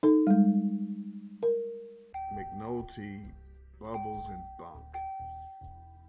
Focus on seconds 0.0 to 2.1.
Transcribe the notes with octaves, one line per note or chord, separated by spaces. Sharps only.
D#4 A4
G3 G#3
A#4